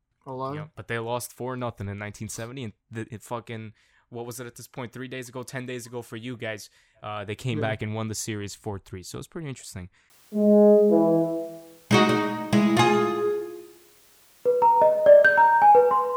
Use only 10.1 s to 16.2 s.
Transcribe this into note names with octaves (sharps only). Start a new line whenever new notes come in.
G#3
E3
G#3 D#4 F#4
D#4
G#3 E4
F4 G#4
B4
A#5
D#5
D5
G6
A#5
G#5
B4
C6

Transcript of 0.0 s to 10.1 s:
Hello. Yeah, but they lost four nothing in 1970, and the, it fucking what was it at this point? Three days ago, ten days ago for you guys, uh, they came Yeah. back and won the series four three. So it's pretty interesting.